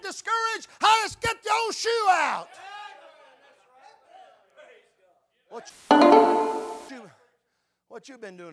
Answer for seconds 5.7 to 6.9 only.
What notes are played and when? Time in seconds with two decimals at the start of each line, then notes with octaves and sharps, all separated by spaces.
5.91 D4
6.01 F4
6.12 A4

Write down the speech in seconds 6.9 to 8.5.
you what you been doing